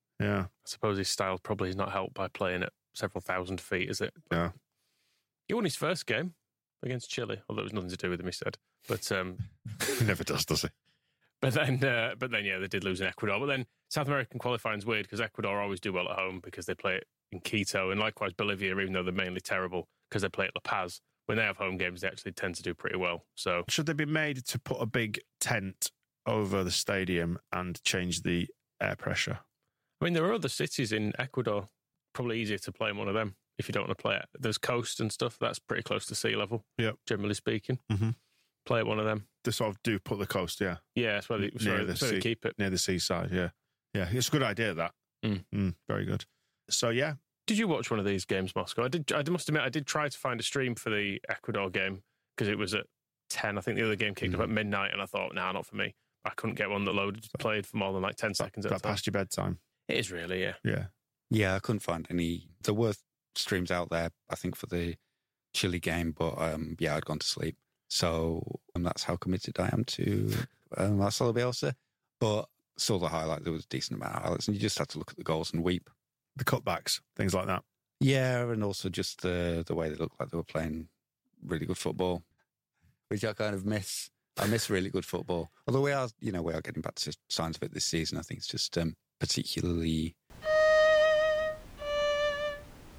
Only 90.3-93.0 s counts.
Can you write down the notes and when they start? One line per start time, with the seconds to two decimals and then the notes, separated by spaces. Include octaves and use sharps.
90.46 D#5
91.83 D5